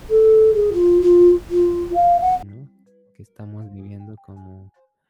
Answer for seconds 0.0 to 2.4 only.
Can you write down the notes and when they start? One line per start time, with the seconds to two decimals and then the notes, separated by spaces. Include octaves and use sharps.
0.10 A4
0.54 G#4
0.72 F4
1.01 F4
1.50 F4
1.94 F5
2.21 F#5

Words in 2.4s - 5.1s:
¿no? Que estamos viviendo como...